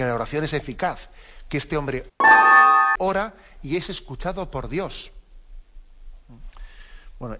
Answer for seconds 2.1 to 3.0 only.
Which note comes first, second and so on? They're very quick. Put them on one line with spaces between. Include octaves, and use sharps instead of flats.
C#6 A5 G5 D#6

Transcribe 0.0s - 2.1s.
la oración es eficaz, que este hombre